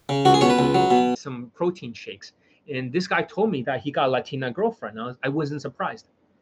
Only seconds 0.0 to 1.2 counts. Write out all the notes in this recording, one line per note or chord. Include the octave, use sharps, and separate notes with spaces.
C#3
C#2 F#4
G#4
B2 C#5
B4
C#2
F#3
B2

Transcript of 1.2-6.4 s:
some protein shakes. And this guy told me that he got a Latina girlfriend. I, was, I wasn't surprised.